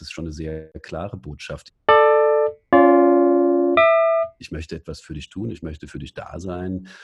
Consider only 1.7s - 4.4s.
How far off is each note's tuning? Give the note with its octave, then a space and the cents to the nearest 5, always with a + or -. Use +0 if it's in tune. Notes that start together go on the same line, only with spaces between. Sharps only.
A4 +0 D5 +20
C#4 +0 F4 +0 D5 -35
E5 +0 D6 +45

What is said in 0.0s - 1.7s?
das schon eine sehr klare Botschaft.